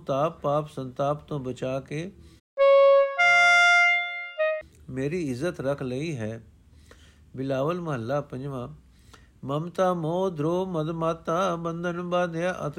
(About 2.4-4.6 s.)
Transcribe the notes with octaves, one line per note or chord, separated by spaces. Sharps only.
C#5
F5
D#5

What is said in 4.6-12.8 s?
ਮੇਰੀ ਇੱਜ਼ਤ ਰੱਖ ਲਈ ਹੈ। ਬਿਲਾਵਲ ਮਹੱਲਾ ਪੰਜਵਾਂ, ਮਮਤਾ ਮੋਹ ਧਰੋ ਮਦ ਮਾਤਾ ਬੰਧਨ ਬਾਧਿਆ ਅਤ